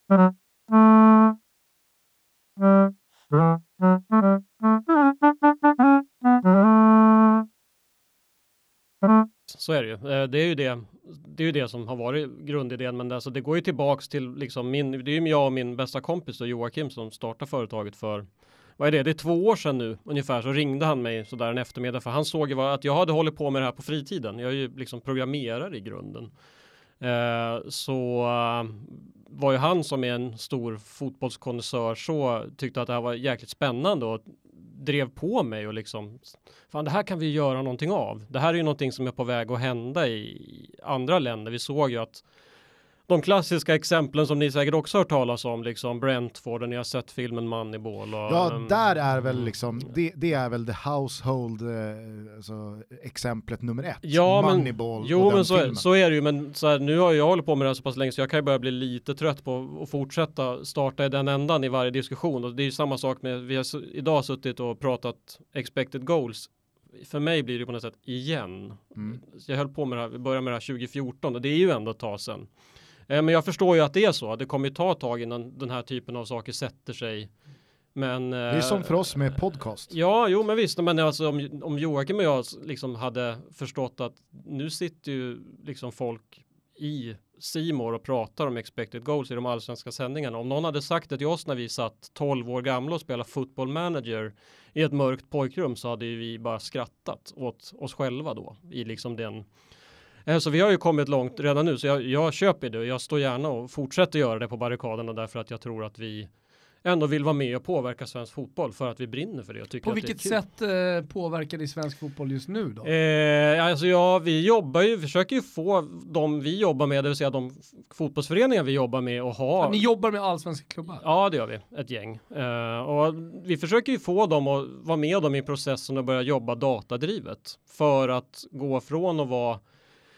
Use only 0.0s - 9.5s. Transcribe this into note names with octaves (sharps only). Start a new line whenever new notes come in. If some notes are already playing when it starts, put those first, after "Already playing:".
G3
F#3
A3
G3
D3
E3
F#3
A3
G3
A3
E4
D4
C#4
D4
D4
D4
B3
C#4
B3
F#3
G3
A3
G3
A3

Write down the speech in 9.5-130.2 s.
Så är det ju. Eh, det är ju det, det, är ju det som har varit grundidén, men det, alltså, det går ju tillbaks till liksom min, det är ju jag och min bästa kompis då, Joakim som startade företaget för vad är det, det är två år sedan nu ungefär så ringde han mig sådär en eftermiddag för han såg ju att jag hade hållit på med det här på fritiden. Jag är ju liksom programmerare i grunden. Eh, så eh, var ju han som är en stor fotbollskonnässör så tyckte att det här var jäkligt spännande och drev på mig och liksom fan det här kan vi göra någonting av. Det här är ju någonting som är på väg att hända i andra länder. Vi såg ju att de klassiska exemplen som ni säkert också har hört talas om, liksom Brentford och ni har sett filmen Moneyball. Och, ja, um, där är väl liksom, det, det, är väl the household, eh, alltså, exemplet nummer ett. Ja, Moneyball men, jo, men så, så, är det ju, men så här, nu har jag hållit på med det här så pass länge så jag kan ju börja bli lite trött på att fortsätta starta i den ändan i varje diskussion. Och det är ju samma sak med, vi har idag suttit och pratat expected goals för mig blir det på något sätt igen. Mm. Jag höll på med det här, vi började med det här 2014 och det är ju ändå ett tag sedan. Eh, men jag förstår ju att det är så. Det kommer ju ta ett tag innan den här typen av saker sätter sig. Men, det är som för oss med podcast. Ja, jo men visst, men alltså om, om Joakim och jag liksom hade förstått att nu sitter ju liksom folk i Simor och pratar om expected goals i de allsvenska sändningarna. Om någon hade sagt det till oss när vi satt 12 år gamla och spelade football manager i ett mörkt pojkrum så hade vi bara skrattat åt oss själva då i liksom den Eh, så vi har ju kommit långt redan nu, så jag, jag köper det och jag står gärna och fortsätter göra det på barrikaderna därför att jag tror att vi ändå vill vara med och påverka svensk fotboll för att vi brinner för det. Och tycker på vilket sätt eh, påverkar det svensk fotboll just nu då? Eh, alltså ja, vi jobbar ju, försöker ju få de vi jobbar med, det vill säga de fotbollsföreningar vi jobbar med och ha. Ja, ni jobbar med allsvenska klubbar? Ja, det gör vi, ett gäng. Eh, och vi försöker ju få dem att vara med dem i processen och börja jobba datadrivet för att gå från att vara